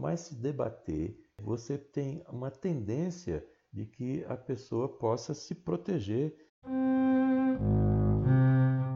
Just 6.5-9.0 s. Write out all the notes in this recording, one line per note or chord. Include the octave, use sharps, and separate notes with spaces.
C4
G#1
C3